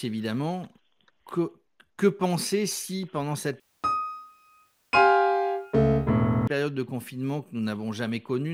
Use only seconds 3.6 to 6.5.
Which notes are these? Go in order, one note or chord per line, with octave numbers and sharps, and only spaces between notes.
D#6
G4 F5 G#5 C6 F6 D#7
C#2 A3
E1 A2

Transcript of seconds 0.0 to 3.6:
évidemment. Que penser si, pendant cette